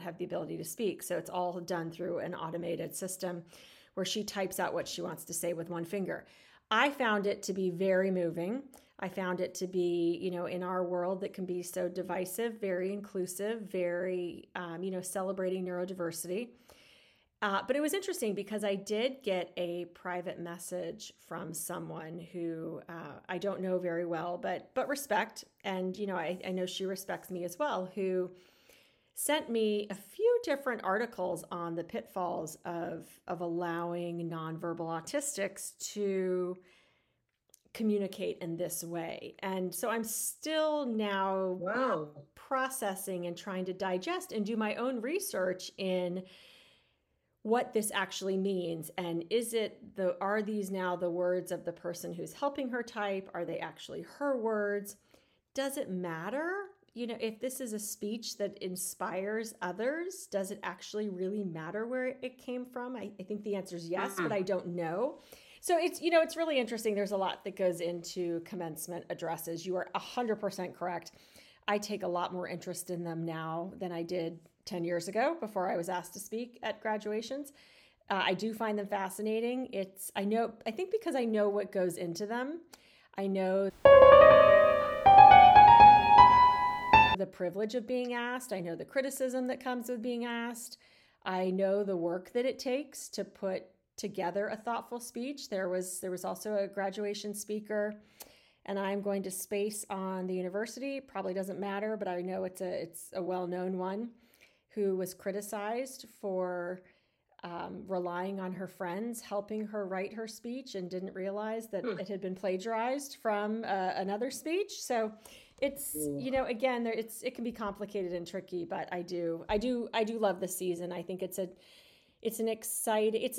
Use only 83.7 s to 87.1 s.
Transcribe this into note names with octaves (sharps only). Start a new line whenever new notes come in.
C#5
C5
C#5
D5
D#5
D5
G5
G#5
F#5
G#5
A#5
G#5
B5
A5